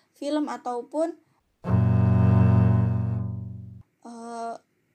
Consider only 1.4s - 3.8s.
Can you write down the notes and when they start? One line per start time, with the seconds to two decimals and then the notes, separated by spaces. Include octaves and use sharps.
1.65 F#2 A#2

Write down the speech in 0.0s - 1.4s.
film ataupun